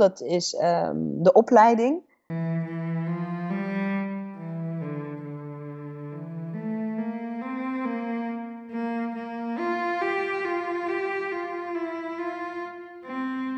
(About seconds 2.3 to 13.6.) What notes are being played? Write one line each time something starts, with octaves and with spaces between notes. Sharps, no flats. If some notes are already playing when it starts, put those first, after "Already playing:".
Already playing: E3
E3
F3
G3
E3
D3
D3
E3
A3
A#3
C4
A#3
A#3
A#3
F4
G4
F4
G4
F4
E4
F4
C4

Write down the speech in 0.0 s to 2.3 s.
Dat is um, de opleiding